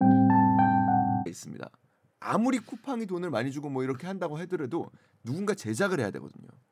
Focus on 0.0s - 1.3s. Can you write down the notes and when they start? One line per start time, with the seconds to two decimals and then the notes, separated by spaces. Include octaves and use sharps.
0.01 A2 G3 C4 G5
0.30 A5
0.59 G5
0.88 F#5